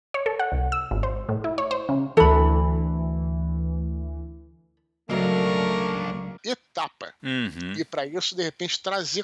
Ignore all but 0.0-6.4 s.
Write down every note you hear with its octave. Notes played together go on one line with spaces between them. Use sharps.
C#5
A4
F#5
C2
E6
G#1
C5
A2
E4
C#5
C5
C#3
D2 E3 A4 B5
C#2 F#3 A3 A#3 D4 A#4 C#6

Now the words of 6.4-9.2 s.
etapa. Uhum. E para isso, de repente, trazer